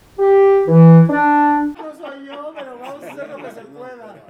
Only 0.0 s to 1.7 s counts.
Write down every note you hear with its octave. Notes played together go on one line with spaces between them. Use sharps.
G4
E3
D4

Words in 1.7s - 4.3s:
no soy yo, pero vamos a hacer lo que se pueda.